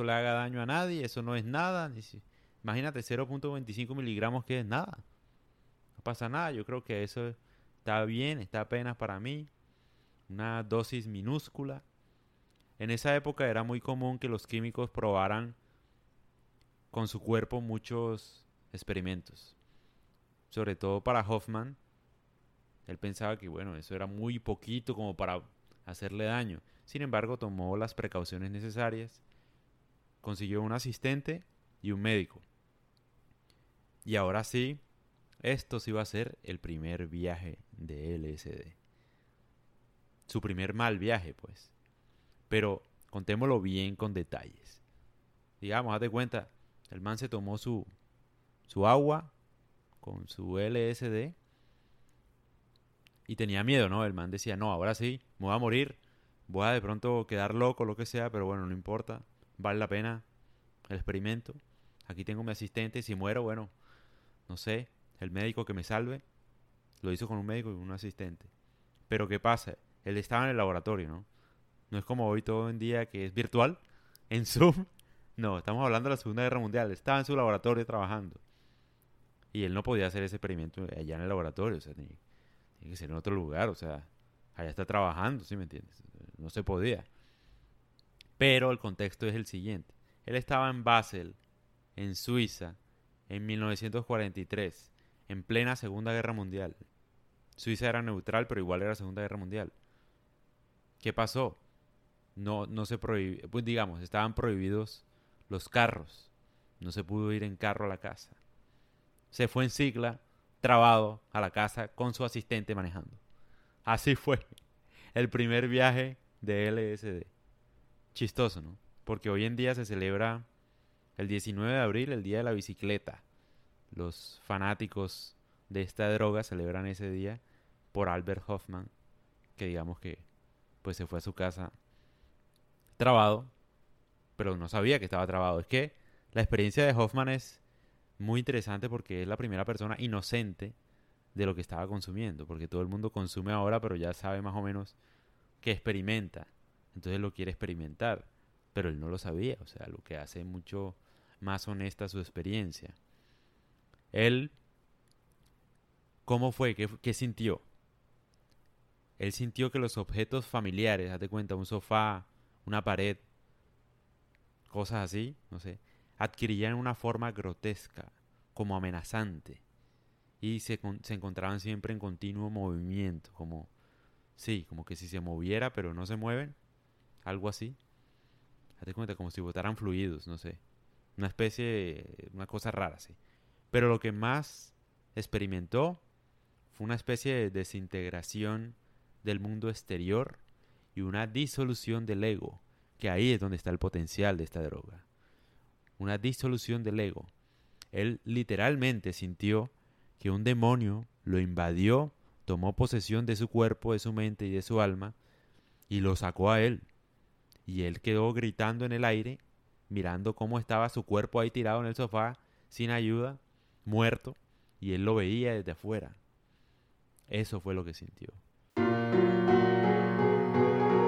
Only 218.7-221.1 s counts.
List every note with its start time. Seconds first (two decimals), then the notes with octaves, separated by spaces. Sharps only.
218.77 A#2 F4
219.12 F#3 F4
219.48 A#2 F#4
219.83 F#3 G#4
220.18 B2 G#4
220.54 B2 G#4
220.80 G#4
220.89 F#3 A#4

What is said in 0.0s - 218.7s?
le haga daño a nadie, eso no es nada. Imagínate 0.25 miligramos que es nada. No pasa nada, yo creo que eso está bien, está apenas para mí una dosis minúscula. En esa época era muy común que los químicos probaran con su cuerpo muchos experimentos. Sobre todo para Hoffman, él pensaba que bueno, eso era muy poquito como para hacerle daño. Sin embargo, tomó las precauciones necesarias, consiguió un asistente y un médico. Y ahora sí, esto sí va a ser el primer viaje de LSD. Su primer mal viaje, pues. Pero contémoslo bien con detalles. Digamos, haz de cuenta, el man se tomó su, su agua con su LSD y tenía miedo, ¿no? El man decía, no, ahora sí, me voy a morir, voy a de pronto quedar loco, lo que sea, pero bueno, no importa, vale la pena el experimento. Aquí tengo mi asistente si muero, bueno, no sé, el médico que me salve, lo hizo con un médico y un asistente. Pero ¿qué pasa? Él estaba en el laboratorio, ¿no? No es como hoy todo en día que es virtual, en Zoom. No, estamos hablando de la Segunda Guerra Mundial. Estaba en su laboratorio trabajando. Y él no podía hacer ese experimento allá en el laboratorio. O sea, tiene que ser en otro lugar, o sea, allá está trabajando, ¿sí me entiendes? No se podía. Pero el contexto es el siguiente. Él estaba en Basel, en Suiza, en 1943, en plena Segunda Guerra Mundial. Suiza era neutral, pero igual era Segunda Guerra Mundial. ¿Qué pasó? No, no se prohibió, pues digamos, estaban prohibidos los carros. No se pudo ir en carro a la casa. Se fue en sigla trabado a la casa con su asistente manejando. Así fue el primer viaje de LSD. Chistoso, ¿no? Porque hoy en día se celebra el 19 de abril, el Día de la Bicicleta. Los fanáticos de esta droga celebran ese día por Albert Hoffman, que digamos que pues se fue a su casa trabado, pero no sabía que estaba trabado. Es que la experiencia de Hoffman es muy interesante porque es la primera persona inocente de lo que estaba consumiendo, porque todo el mundo consume ahora, pero ya sabe más o menos que experimenta, entonces lo quiere experimentar, pero él no lo sabía, o sea, lo que hace mucho más honesta su experiencia. Él, ¿cómo fue? ¿Qué, qué sintió? Él sintió que los objetos familiares, hazte cuenta, un sofá, una pared, cosas así, no sé, adquirían una forma grotesca, como amenazante, y se, se encontraban siempre en continuo movimiento, como, sí, como que si se moviera pero no se mueven, algo así. Date cuenta, como si botaran fluidos, no sé. Una especie, una cosa rara, sí. Pero lo que más experimentó fue una especie de desintegración del mundo exterior y una disolución del ego, que ahí es donde está el potencial de esta droga una disolución del ego. Él literalmente sintió que un demonio lo invadió, tomó posesión de su cuerpo, de su mente y de su alma, y lo sacó a él. Y él quedó gritando en el aire, mirando cómo estaba su cuerpo ahí tirado en el sofá, sin ayuda, muerto, y él lo veía desde afuera. Eso fue lo que sintió.